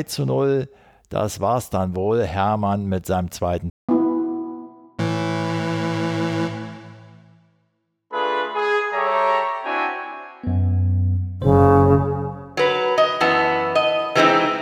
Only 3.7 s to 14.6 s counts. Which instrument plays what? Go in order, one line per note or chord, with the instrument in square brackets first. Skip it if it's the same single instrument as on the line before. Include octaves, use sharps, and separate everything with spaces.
[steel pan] B3 E4
[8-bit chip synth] A2 E3
[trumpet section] A3 D4 F4 G#4 B4 B5
G#4
G3 G4 A4 C#5 E5 A#5
C4 D4 E4 F#4 G5 G#5
[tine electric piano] F#2 B3
[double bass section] F#1 [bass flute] C#3 [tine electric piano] C5
[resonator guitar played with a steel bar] F#3 B4
D#5
F#2 E3 B3 A5
D#5
E3 G3 G#3 A#3 C4 D#4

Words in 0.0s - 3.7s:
zu 0. Das war's dann wohl. Hermann mit seinem zweiten